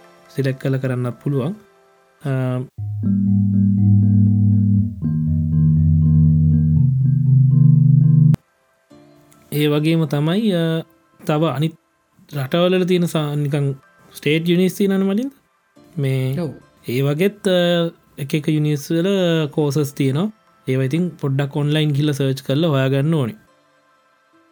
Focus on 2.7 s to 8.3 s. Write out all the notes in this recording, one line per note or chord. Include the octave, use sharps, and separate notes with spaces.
G#2
G3 A#3
G#2
G3 A#3
G#2
G3 A#3
G#2
G3 A#3
F2
D#3 A#3
F2
D#3 A#3
F2
D#3 A#3
F2
D#3 A#3
C3
D#3 A#3
C3
D#3 A#3
C3
D#3 A#3